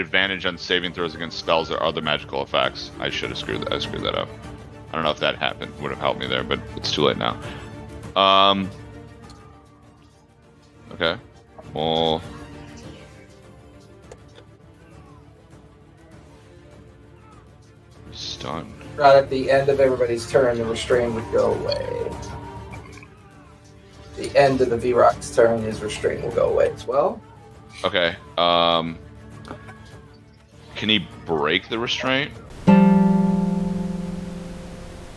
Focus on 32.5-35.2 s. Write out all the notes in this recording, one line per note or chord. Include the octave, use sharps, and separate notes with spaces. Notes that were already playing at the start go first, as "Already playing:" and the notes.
F3 G3 A5